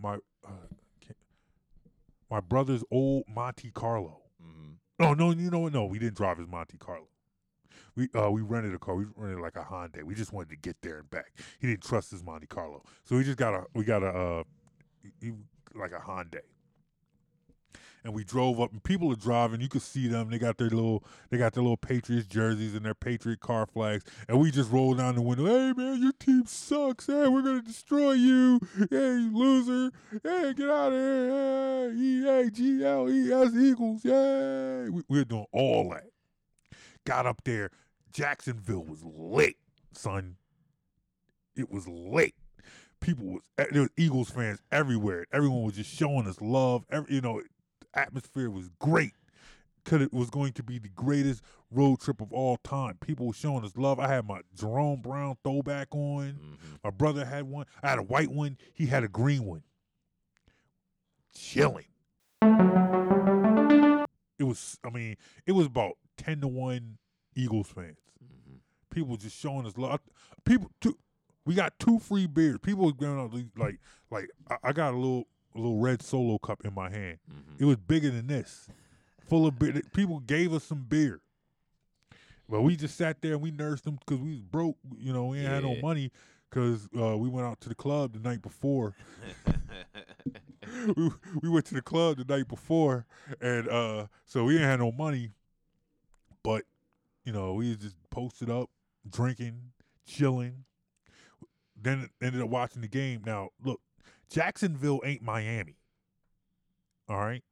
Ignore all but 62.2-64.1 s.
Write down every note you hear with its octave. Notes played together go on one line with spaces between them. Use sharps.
A3
F#3
F#3
F#3
G3
G3
A3
D4
D4
D4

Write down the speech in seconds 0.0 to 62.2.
my uh, my brother's old Monte Carlo. Mm-hmm. Oh no, you know what? No, we didn't drive his Monte Carlo. We uh we rented a car. We rented like a Hyundai. We just wanted to get there and back. He didn't trust his Monte Carlo, so we just got a we got a uh like a Hyundai. And we drove up, and people are driving. You could see them. They got their little, they got their little Patriots jerseys and their Patriot car flags. And we just rolled down the window. Hey man, your team sucks. Hey, we're gonna destroy you. Hey, loser. Hey, get out of here. Hey, E A G L E S Eagles. Yay. We, we were doing all that. Got up there. Jacksonville was lit, son. It was lit. People was there was Eagles fans everywhere. Everyone was just showing us love. Every, you know, atmosphere was great. Cause it was going to be the greatest road trip of all time. People were showing us love. I had my Jerome Brown throwback on. Mm-hmm. My brother had one. I had a white one. He had a green one. Chilling.